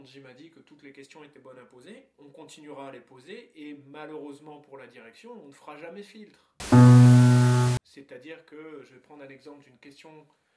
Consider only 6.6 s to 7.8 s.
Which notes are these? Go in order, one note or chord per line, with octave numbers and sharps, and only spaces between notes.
B2